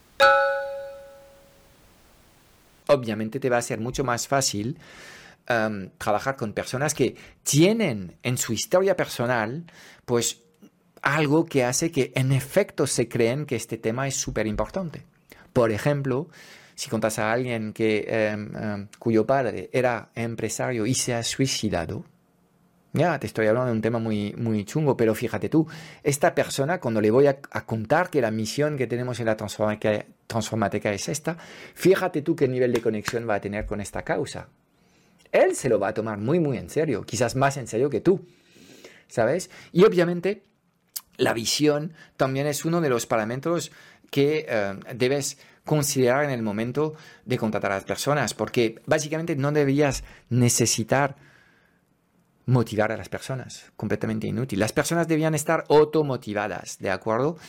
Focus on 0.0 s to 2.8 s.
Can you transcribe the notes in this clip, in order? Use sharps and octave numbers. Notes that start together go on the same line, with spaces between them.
C#5 G#5 E6 F#6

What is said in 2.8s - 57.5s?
Obviamente te va a ser mucho más fácil um, trabajar con personas que tienen en su historia personal pues algo que hace que en efecto se creen que este tema es súper importante. Por ejemplo, si contas a alguien que, um, um, cuyo padre era empresario y se ha suicidado, ya, te estoy hablando de un tema muy, muy chungo, pero fíjate tú, esta persona, cuando le voy a, a contar que la misión que tenemos en la transformateca es esta, fíjate tú qué nivel de conexión va a tener con esta causa. Él se lo va a tomar muy, muy en serio, quizás más en serio que tú, ¿sabes? Y obviamente la visión también es uno de los parámetros que uh, debes considerar en el momento de contratar a las personas, porque básicamente no deberías necesitar motivar a las personas, completamente inútil. Las personas debían estar automotivadas, ¿de acuerdo?